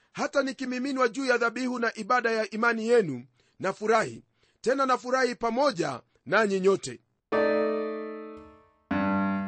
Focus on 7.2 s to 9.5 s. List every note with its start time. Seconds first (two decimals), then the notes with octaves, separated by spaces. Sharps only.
7.32 A3 D#4 D5
8.91 G2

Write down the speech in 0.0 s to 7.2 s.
hata nikimiminwa juu ya dhabihu na ibada ya imani yenu na furahi tena nafurahi pamoja nanyi nyote.